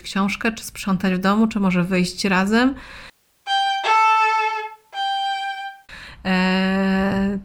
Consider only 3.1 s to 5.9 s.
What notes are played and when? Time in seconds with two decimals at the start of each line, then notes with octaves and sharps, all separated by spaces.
3.47 G5
3.83 A4
4.94 G5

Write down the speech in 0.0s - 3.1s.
książkę, czy sprzątać w domu, czy może wyjść razem,